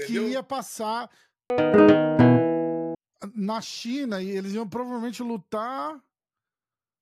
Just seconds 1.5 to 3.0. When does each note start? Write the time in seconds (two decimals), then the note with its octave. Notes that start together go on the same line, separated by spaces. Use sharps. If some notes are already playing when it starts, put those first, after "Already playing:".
Already playing: B3
1.58 D#3
1.74 G#3 D#4
1.88 D#3
2.19 B2 E3